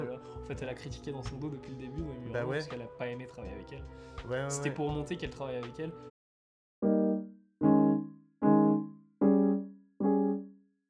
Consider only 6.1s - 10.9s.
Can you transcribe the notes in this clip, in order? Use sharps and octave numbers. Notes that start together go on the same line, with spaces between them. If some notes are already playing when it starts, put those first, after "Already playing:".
G3 A#3 D#4
D#3 G#3 C#4
D#3 G#3 C#4
G3 C#4 G#4
G3 C#4 G#4